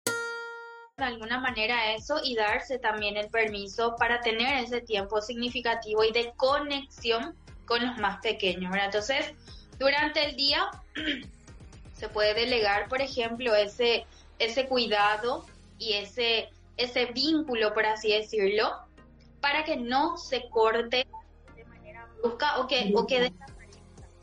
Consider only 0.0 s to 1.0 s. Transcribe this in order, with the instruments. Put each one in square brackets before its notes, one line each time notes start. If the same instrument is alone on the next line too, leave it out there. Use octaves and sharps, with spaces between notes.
[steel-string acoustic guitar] A#4